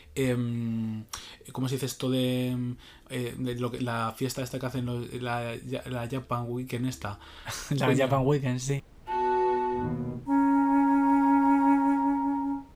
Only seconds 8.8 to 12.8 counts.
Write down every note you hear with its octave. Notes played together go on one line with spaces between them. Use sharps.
B3 F#4 A5
D#2 B2
C#4 A#5